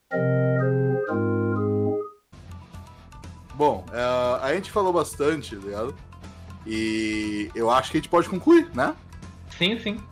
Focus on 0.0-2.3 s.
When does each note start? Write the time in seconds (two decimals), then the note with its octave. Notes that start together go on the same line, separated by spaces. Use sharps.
0.12 C3 F3 C4 A#4 D#5
0.60 G#4 C5
1.08 G#2 G#3 C4 F4 A#4
1.57 G#4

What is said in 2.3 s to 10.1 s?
Bom, uh, a gente falou bastante, tá ligado? E eu acho que a gente pode concluir, né? Sim, sim.